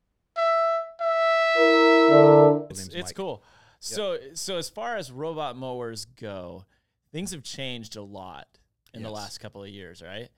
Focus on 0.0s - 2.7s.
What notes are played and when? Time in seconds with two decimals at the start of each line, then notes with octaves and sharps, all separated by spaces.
0.37 E5
1.01 E5
1.57 E4 A#4
2.10 D3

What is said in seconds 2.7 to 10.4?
It's it's Mike. cool. So so as far as robot mowers go, things have changed a lot in the last couple of years, right?